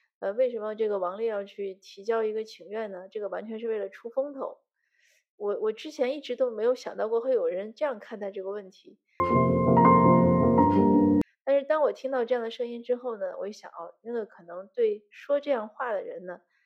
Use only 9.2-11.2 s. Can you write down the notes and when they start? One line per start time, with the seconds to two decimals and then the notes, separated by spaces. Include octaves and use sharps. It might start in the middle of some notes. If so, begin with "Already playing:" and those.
Already playing: F2 C6
9.30 C3 F3 A#3
9.49 F2
9.66 C3 F3 A#3
9.77 A#5
9.85 F2 C6
10.03 C3 F3 A#3
10.21 F2
10.40 C3 F3 A#3
10.58 G2 A#5
10.76 G3 A#3
10.94 G2